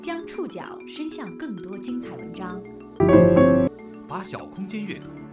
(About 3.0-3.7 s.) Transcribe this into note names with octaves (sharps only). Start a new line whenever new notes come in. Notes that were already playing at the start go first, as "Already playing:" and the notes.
Already playing: G1 F3 E4 G4
C#5
F3 C5
C4 C#5